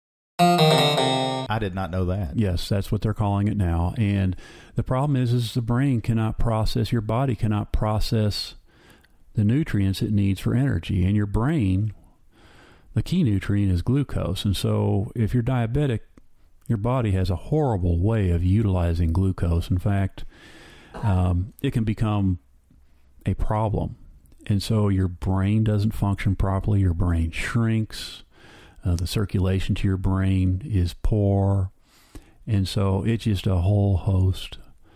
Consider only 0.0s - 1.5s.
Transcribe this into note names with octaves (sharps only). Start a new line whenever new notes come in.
F3
D#3
C3
D3
C3